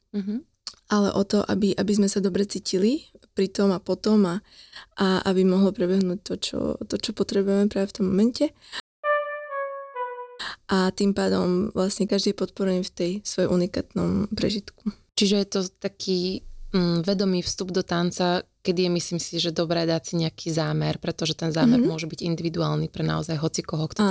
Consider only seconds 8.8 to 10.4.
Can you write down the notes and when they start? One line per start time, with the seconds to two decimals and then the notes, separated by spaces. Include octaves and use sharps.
9.04 D5
9.50 C#5
9.95 B4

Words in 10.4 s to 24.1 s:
a tým pádom vlastne každý je podporený v tej svojom unikátnom prežitku. Čiže je to taký mm, vedomý vstup do tanca, kedy je myslím si, že dobré dať si nejaký zámer, pretože ten zámer mm-hmm. môže byť individuálny pre naozaj hoci koho, kto Áno.